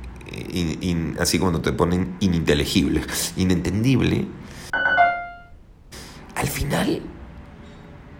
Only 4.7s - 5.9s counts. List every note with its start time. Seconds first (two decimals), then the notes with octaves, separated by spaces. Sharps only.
4.73 F#6
4.85 F#6
4.97 F5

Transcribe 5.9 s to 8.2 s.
al final